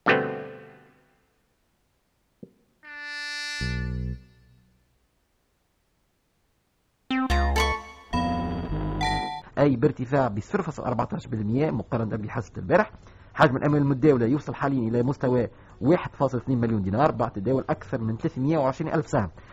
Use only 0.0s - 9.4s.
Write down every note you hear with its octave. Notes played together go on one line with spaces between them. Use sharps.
G2 B2 D3 A3 B3 C4
D4
B1
C4
C#2 F4 A#5
A4 B5 C#6
D1 F2 B3 F5 B5
G1 D#3
F#5 A5 A#6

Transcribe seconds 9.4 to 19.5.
أي بارتفاع ب 0.14% مقارنة بحصة البارح. حجم الأموال المتداولة يوصل حاليا إلى مستوى 1.2 مليون دينار بعد تداول أكثر من 320 ألف سهم.